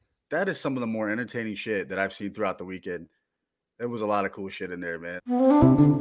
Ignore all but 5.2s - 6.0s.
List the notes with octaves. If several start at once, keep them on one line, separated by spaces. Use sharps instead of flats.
B3
C4
D4
C3 E4
D3 D4